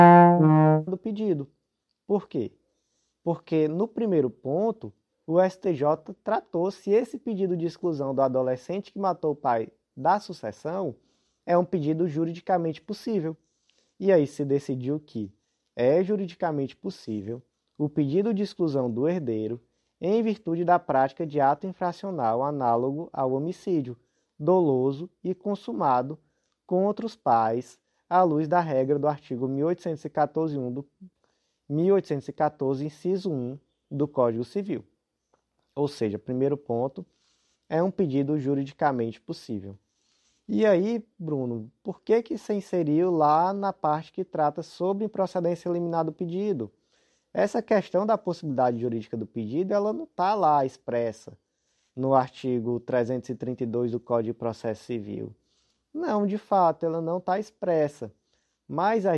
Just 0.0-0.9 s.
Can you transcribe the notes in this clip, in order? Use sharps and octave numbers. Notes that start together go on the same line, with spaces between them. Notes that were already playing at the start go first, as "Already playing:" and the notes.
Already playing: F3
D#3